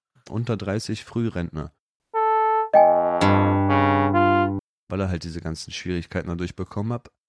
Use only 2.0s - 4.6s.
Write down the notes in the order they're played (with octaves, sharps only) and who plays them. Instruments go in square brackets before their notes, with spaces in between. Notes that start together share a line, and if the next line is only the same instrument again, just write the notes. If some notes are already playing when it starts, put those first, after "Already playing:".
[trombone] A4
[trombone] F2 [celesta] D#5 G5 G#5
[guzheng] G2
[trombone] C#3
F4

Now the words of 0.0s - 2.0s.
unter 30 Frührentner,